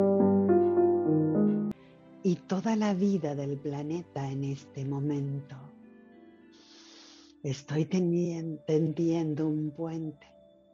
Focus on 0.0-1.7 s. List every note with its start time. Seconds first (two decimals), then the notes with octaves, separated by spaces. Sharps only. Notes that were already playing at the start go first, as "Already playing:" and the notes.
Already playing: G2 G3
0.20 G2
0.49 F4
0.77 F4
1.05 D#3
1.35 G#3